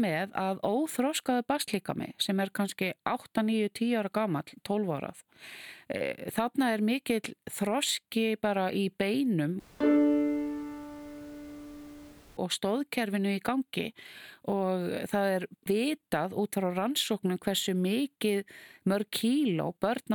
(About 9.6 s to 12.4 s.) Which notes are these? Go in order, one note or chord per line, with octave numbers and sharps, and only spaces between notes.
D4 A4